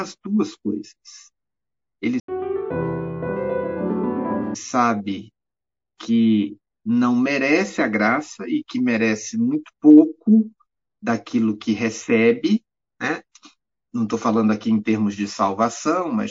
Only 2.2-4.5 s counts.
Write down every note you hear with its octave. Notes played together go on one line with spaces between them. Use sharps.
F#4
G4
A4
E2 C3 E3 B4
B2 G3 B4
C5
B4
E4
F#2 F#3 A3 D4
A3
B3
C4
E4
A2 G3 D4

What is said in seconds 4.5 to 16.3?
sabe que não merece a graça e que merece muito pouco daquilo que recebe, né? Não estou falando aqui em termos de salvação, mas